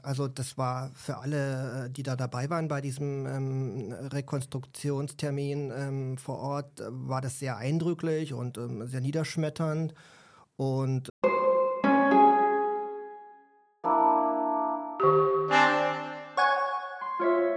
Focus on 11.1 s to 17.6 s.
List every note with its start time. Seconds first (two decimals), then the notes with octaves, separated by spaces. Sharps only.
11.24 C5
11.84 C#4
12.11 G#4
13.84 A#3 D4 E4
15.00 D#3 G4
15.51 C4 D4 G#5 A5
16.37 C#5 F#5 G#5
17.01 C6
17.19 F4 C#5 E5